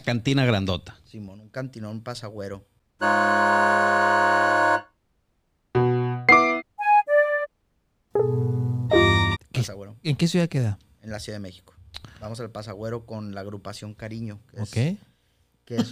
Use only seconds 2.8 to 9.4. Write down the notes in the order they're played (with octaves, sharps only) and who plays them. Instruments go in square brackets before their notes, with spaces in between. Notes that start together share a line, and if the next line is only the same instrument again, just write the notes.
[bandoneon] G#2 G#3 D#4 F4 C#5 F#6
[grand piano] B2
[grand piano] B3 E4 [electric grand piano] D6 C7
[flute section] G#5
D5
[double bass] G#2 B2 [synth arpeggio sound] G#4 A4
[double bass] E2 G2 [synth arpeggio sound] F4 G4 D#5 [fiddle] A#5 D6